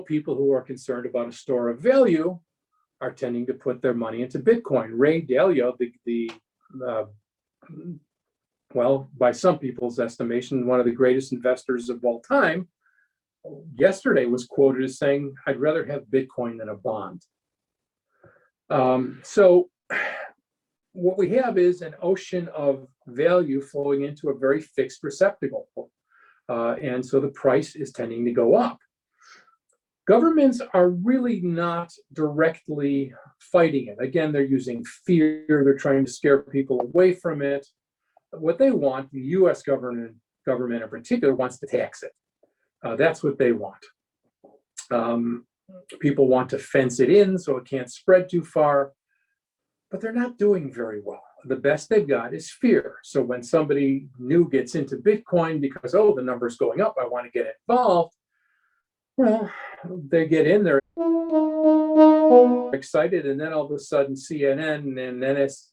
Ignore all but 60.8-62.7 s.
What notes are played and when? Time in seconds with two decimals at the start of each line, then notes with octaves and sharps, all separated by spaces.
60.98 E4
61.31 D#4
61.64 D#4
61.97 D#4
62.30 B3